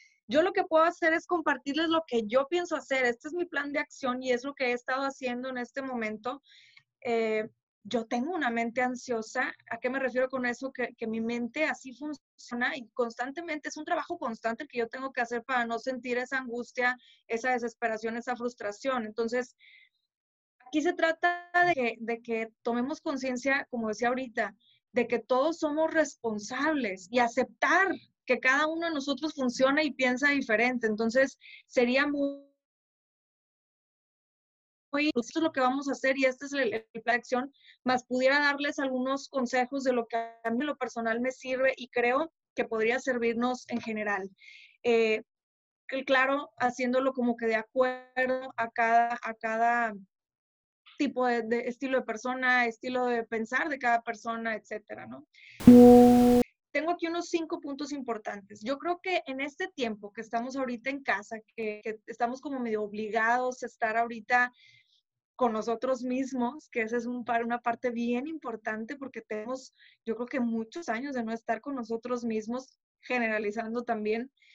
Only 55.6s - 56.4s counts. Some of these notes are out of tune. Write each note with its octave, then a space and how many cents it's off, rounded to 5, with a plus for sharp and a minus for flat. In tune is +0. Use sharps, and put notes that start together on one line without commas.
B3 -20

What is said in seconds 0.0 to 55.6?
Yo lo que puedo hacer es compartirles lo que yo pienso hacer. Este es mi plan de acción y es lo que he estado haciendo en este momento. Eh, yo tengo una mente ansiosa. ¿A qué me refiero con eso? Que, que, mi mente así funciona y constantemente es un trabajo constante que yo tengo que hacer para no sentir esa angustia, esa desesperación, esa frustración. Entonces, aquí se trata de que, de que tomemos conciencia, como decía ahorita, de que todos somos responsables y aceptar que cada uno de nosotros funciona y piensa diferente. Entonces, sería muy esto es lo que vamos a hacer y este es plan de acción, más pudiera darles algunos consejos de lo que a mí lo personal me sirve y creo que podría servirnos en general. Eh, claro, haciéndolo como que de acuerdo a cada, a cada tipo de, de, estilo de persona, estilo de pensar de cada persona, etcétera, ¿no?